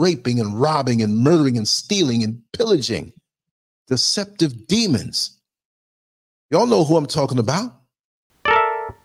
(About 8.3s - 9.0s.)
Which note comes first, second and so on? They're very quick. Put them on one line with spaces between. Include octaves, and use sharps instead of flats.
D5 A4 A#4 A5 E5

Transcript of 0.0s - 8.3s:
raping and robbing and murdering and stealing and pillaging. deceptive demons. Y'all know who I'm talking about.